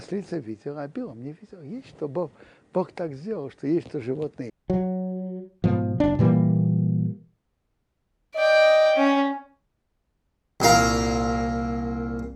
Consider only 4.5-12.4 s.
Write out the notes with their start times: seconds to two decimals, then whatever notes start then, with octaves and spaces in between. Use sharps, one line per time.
4.70 F#3
5.64 G#2 B2 F3
6.00 F#1 D4
6.19 A#2 E3 G3 A#3
8.36 D5 D#5 G5
8.96 C#4
10.60 C2 A#2 F5 A#5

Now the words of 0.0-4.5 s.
ослица видела, а белом не видел. Есть что Бог, Бог так сделал, что есть что животное